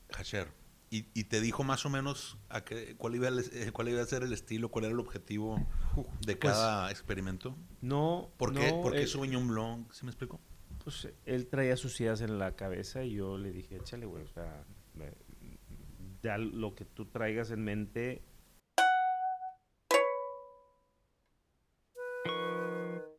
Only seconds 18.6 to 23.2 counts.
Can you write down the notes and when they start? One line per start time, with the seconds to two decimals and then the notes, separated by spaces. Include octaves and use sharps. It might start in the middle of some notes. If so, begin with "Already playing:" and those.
18.78 F#5
19.91 B4 C#5
21.96 B4
22.25 D#3 F3 C#6